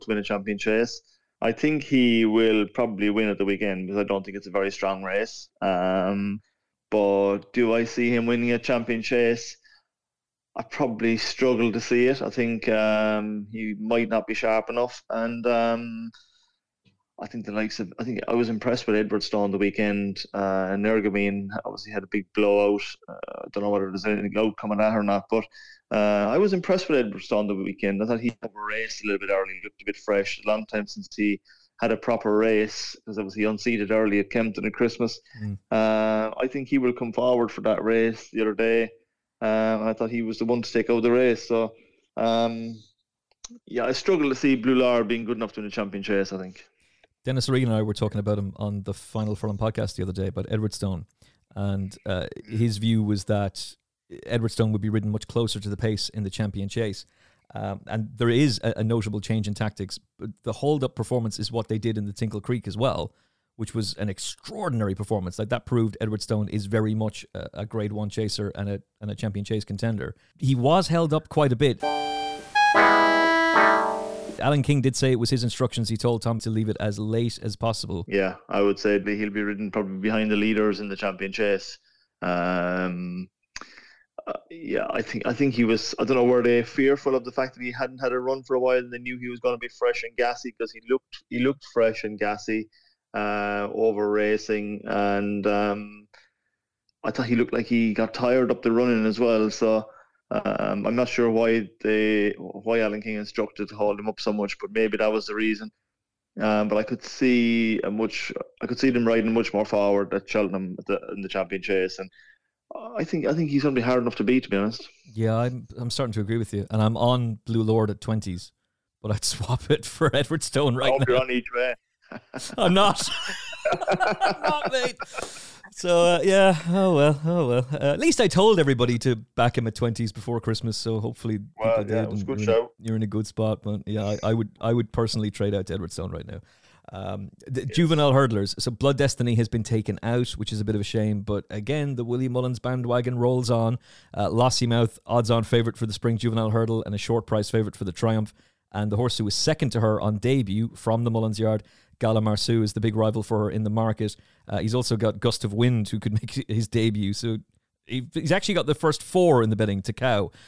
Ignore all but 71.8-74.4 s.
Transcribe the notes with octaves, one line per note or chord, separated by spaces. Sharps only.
D3 G5
G#5
G3 G#3 B3 E4
G3 A3 D#4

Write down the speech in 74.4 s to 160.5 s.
Alan King did say it was his instructions. He told Tom to leave it as late as possible. Yeah, I would say he'll be ridden probably behind the leaders in the champion chase. Um, uh, yeah, I think I think he was. I don't know were they fearful of the fact that he hadn't had a run for a while, and they knew he was going to be fresh and gassy because he looked he looked fresh and gassy uh, over racing, and um, I thought he looked like he got tired up the running as well. So um, I'm not sure why they why Alan King instructed to hold him up so much, but maybe that was the reason. Um, but I could see a much I could see them riding much more forward at Cheltenham in the champion chase and I think I think he's going to be hard enough to beat. To be honest. Yeah, I'm I'm starting to agree with you, and I'm on Blue Lord at twenties, but I'd swap it for Edwardstone right now. You're on each way. I'm not. I'm not, mate. So uh, yeah, oh well, oh well. Uh, at least I told everybody to back him at twenties before Christmas, so hopefully well, people yeah, did. It was good show. You're in a good spot, but yeah, I, I, would I would personally trade out to Edwardstone right now. Um, the yes. juvenile hurdlers. So Blood Destiny has been taken out, which is a bit of a shame. But again, the Willie Mullins bandwagon rolls on. Uh, Lossiemouth, odds-on favourite for the Spring Juvenile Hurdle, and a short price favourite for the Triumph. And the horse who was second to her on debut from the Mullins Yard, Gala Marceau, is the big rival for her in the market. Uh, he's also got Gust of Wind, who could make his debut. So he's actually got the first four in the betting to cow